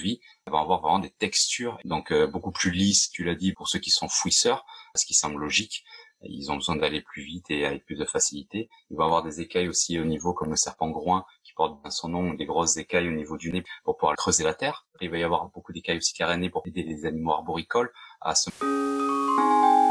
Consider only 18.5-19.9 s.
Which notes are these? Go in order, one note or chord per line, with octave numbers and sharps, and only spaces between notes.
C#4 G#4 D#6
D#6
C#6
C6
C4 D#4 G#4 G#5
G#5
G5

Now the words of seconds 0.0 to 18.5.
vie, on va avoir vraiment des textures, donc euh, beaucoup plus lisses, tu l'as dit, pour ceux qui sont fouisseurs, ce qui semble logique. Ils ont besoin d'aller plus vite et avec plus de facilité. Il va y avoir des écailles aussi au niveau, comme le serpent groin, qui porte bien son nom, des grosses écailles au niveau du nez pour pouvoir creuser la terre. Il va y avoir beaucoup d'écailles aussi carénées pour aider les animaux arboricoles à se